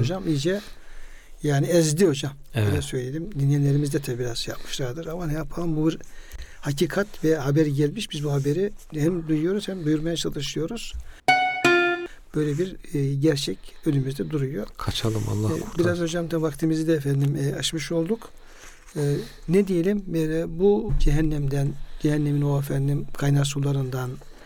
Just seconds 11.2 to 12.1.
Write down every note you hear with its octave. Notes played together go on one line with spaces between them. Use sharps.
F#5
F4